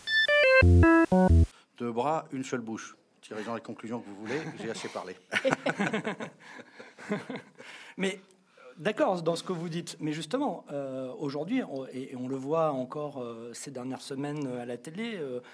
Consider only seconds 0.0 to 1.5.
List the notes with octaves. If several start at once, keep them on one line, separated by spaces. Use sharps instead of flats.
A6
D5
C5
F2
E4
F#3
E2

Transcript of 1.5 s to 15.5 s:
deux bras, une seule bouche. Tirez-en les conclusions que vous voulez, j'ai assez parlé. Mais D'accord dans ce que vous dites, mais justement, euh, aujourd'hui, et, on le voit encore euh, ces dernières semaines à la télé, euh,